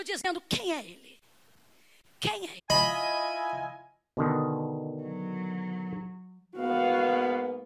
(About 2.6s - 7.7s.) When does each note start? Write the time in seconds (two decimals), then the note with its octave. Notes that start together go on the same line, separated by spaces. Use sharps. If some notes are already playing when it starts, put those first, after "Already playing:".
2.70 E4 F4 D#5 G#5 B5
4.17 B2 D3 D#3
5.03 F#3
6.56 G#2 A#3 B3 F#4 F5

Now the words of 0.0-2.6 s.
dizendo: quem é ele? Quem é